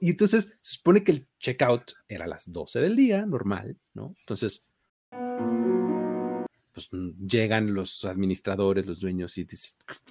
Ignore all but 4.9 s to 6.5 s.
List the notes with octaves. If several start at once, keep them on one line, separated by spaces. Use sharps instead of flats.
B3
A#2
F#3
D#4
B3